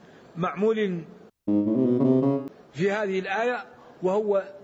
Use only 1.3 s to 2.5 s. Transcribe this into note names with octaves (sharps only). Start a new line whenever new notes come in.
G#2
A2
C3
B2
C#3
C3
C#3